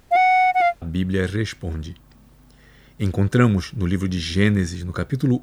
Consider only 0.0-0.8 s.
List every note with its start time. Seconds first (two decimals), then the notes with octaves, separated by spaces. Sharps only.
0.11 F5
0.16 F#5
0.55 F#5
0.61 F5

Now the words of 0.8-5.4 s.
Bíblia responde. Encontramos no livro de Gênesis, no capítulo